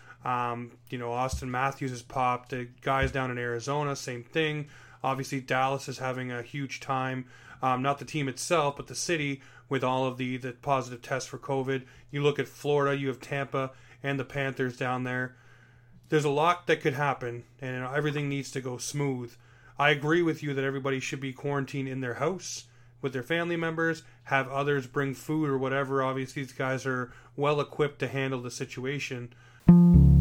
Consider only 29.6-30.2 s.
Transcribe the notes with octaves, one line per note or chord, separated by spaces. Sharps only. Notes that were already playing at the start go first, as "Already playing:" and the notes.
F3
C#2 C#3